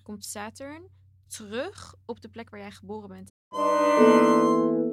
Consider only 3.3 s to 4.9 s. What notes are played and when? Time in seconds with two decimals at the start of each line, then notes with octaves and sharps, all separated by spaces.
3.54 G2 D4 D#4 B4 C6
3.97 E3 A#3 B3 A4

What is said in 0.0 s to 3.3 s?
komt Saturn terug op de plek waar jij geboren bent.